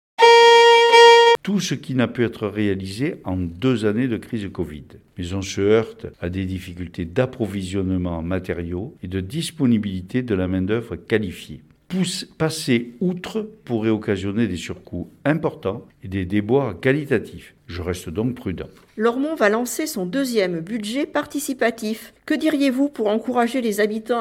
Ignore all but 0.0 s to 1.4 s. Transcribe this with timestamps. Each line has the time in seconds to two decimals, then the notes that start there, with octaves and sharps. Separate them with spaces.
0.20 A#4
0.91 A#4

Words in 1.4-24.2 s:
tout ce qui n'a pu être réalisé en deux années de crise Covid. Mais on se heurte à des difficultés d'approvisionnement en matériaux et de disponibilité de la main-d'œuvre qualifiée passer outre pourrait occasionner des surcoûts importants et des déboires qualitatifs. Je reste donc prudent. Lormont va lancer son deuxième budget participatif. Que diriez-vous pour encourager les habitants